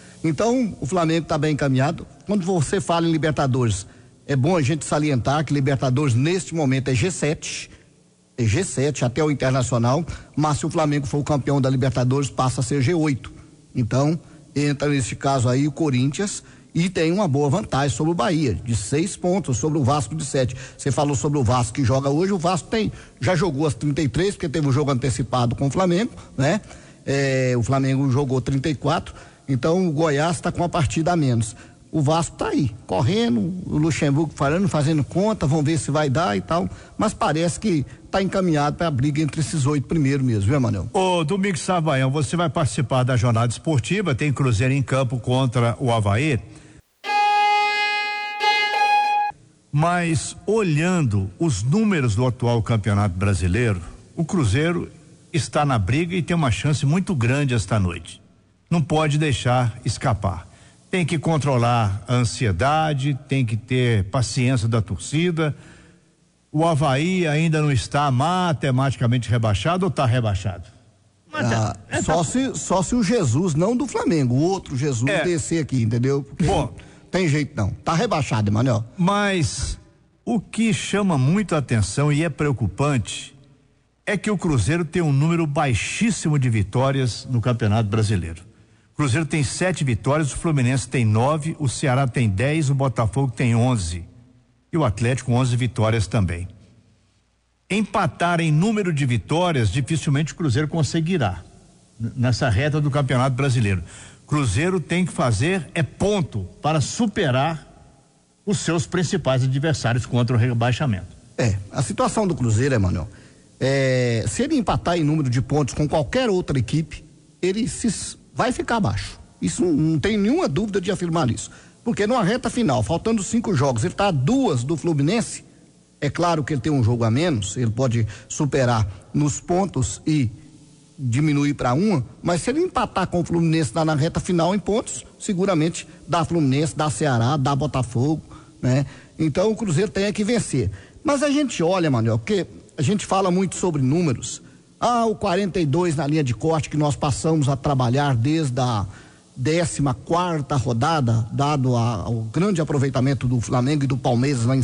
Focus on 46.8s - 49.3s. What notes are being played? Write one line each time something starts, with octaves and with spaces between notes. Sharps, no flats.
G#4
G#4
G#5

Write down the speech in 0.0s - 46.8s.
Então, o Flamengo está bem encaminhado. Quando você fala em Libertadores, é bom a gente salientar que Libertadores neste momento é G7, é G7 até o Internacional, mas se o Flamengo for o campeão da Libertadores passa a ser G8. Então, entra nesse caso aí o Corinthians e tem uma boa vantagem sobre o Bahia, de seis pontos, sobre o Vasco de sete. Você falou sobre o Vasco que joga hoje, o Vasco tem, já jogou as 33, porque teve um jogo antecipado com o Flamengo, né? É, o Flamengo jogou 34, então o Goiás está com a partida a menos o Vasco tá aí, correndo, o Luxemburgo falando, fazendo conta, vamos ver se vai dar e tal, mas parece que tá encaminhado para a briga entre esses oito primeiros mesmo, viu, Manuel? Ô, Domingos Savaião, você vai participar da jornada esportiva, tem Cruzeiro em campo contra o Havaí,